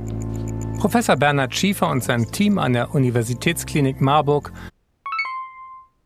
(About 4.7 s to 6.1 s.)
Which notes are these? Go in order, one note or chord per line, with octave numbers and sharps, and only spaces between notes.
C#6
E6
C#7
C6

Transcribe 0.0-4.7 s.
Professor Bernhard Schiefer und sein Team an der Universitätsklinik Marburg